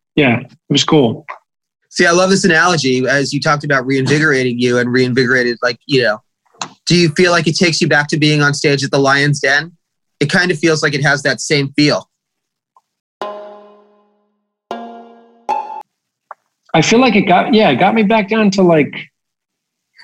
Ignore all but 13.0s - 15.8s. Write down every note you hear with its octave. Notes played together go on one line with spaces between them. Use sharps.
G#3
A#3
G#5 A5